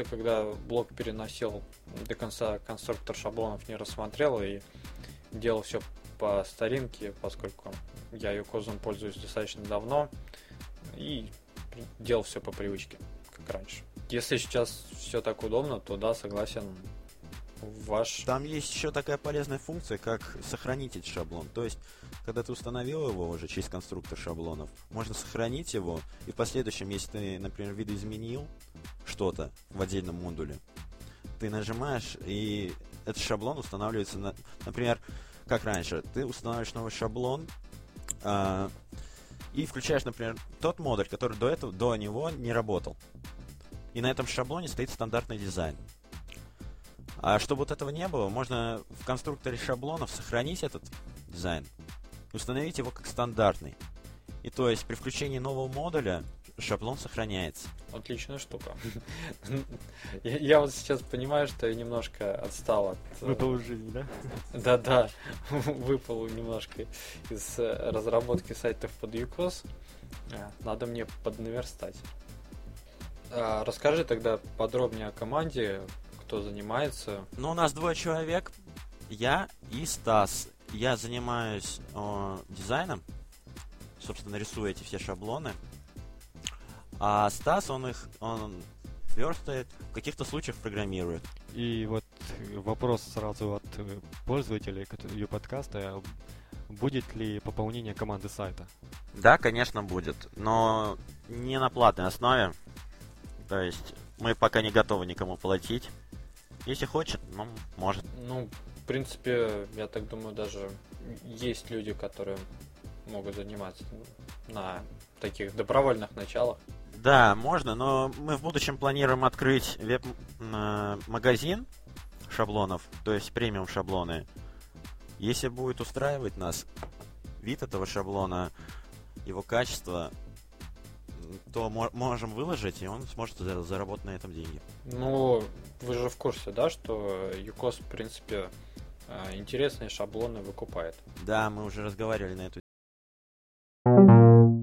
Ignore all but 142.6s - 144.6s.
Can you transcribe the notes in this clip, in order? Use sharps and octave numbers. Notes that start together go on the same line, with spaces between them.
B2
G3
A#2